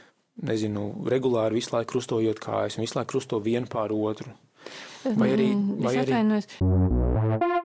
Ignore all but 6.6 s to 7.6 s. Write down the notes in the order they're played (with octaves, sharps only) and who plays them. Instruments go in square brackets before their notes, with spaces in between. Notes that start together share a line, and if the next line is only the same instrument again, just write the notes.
[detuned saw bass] F#2
B1
A2
F4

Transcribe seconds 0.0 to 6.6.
nezinu, regulāri visu laiku krustojot kājas un visu laiku krusto vienu pār otru. Vai arī, mm, vai arī...